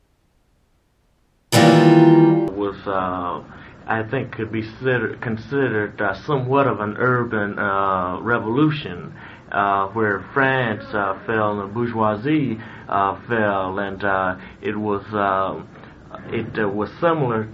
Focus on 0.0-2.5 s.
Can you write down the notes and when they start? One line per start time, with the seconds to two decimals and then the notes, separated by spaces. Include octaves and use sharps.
1.52 D#3 E3 G3 A#3 F4